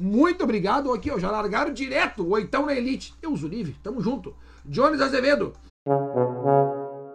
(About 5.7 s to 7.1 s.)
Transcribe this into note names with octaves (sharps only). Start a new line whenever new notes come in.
C#3
B2
C#3